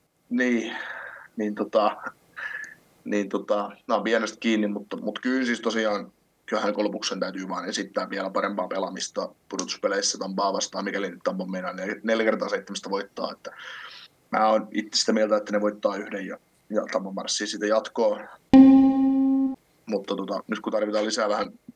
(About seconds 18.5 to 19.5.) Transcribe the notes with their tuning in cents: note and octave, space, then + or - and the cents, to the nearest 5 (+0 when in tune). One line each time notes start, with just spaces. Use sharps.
C4 +45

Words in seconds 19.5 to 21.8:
Mutta tota, nyt kun tarvitaan lisää vähän